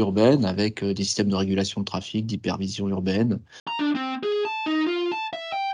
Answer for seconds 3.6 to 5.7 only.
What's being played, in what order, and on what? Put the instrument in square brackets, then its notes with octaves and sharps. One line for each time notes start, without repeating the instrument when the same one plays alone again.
[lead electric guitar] A#5
D4
C4
G#4
A5
D#4
F4
A5
E5
G5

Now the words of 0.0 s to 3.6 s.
urbaine, avec des systèmes de régulation de trafic, d'hypervision urbaine,